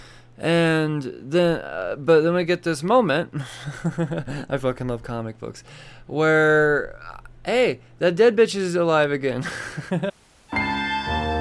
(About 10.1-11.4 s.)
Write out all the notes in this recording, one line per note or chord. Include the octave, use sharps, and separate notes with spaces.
C#2 A5 G6 C7
D#2 A#3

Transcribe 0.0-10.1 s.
and then, uh, but then we get this moment. I fucking love comic books, where hey, that dead bitch is alive again.